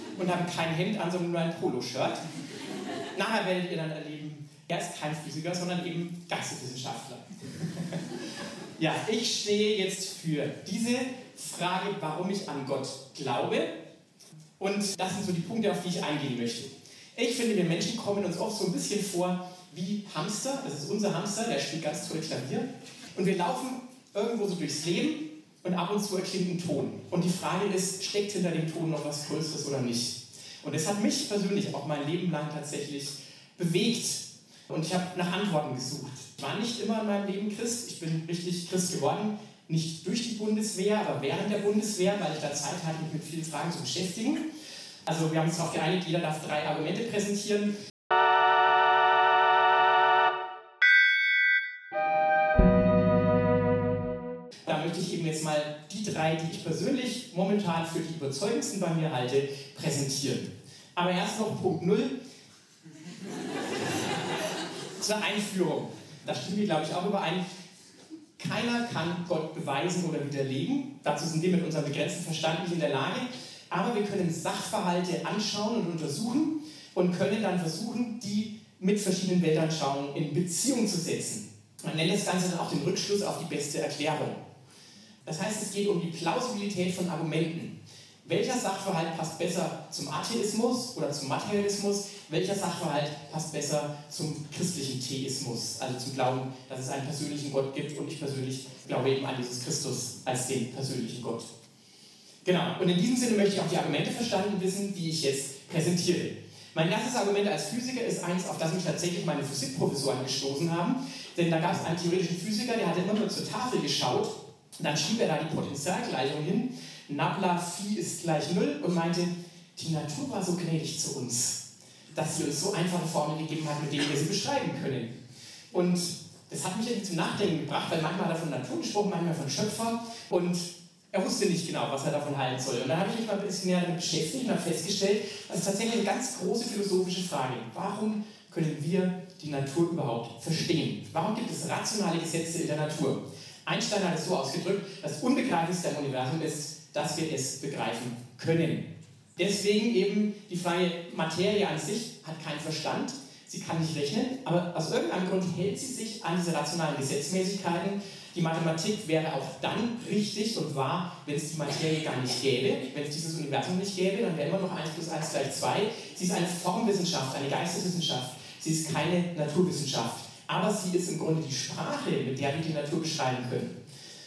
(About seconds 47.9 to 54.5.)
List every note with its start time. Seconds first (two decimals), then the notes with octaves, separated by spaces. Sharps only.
48.11 F#4 A4 D5 E5 F#5 A#5
50.82 F#6 G6 B6 C#7
51.95 D#5 G5
52.59 G#1 F3 F#3 B3